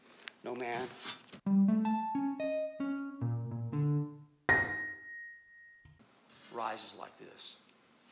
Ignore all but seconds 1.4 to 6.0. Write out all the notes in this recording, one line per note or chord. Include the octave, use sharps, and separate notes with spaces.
G3
A3
A5
C#4
D#5
C#4
A#2
A#2
D3
A#6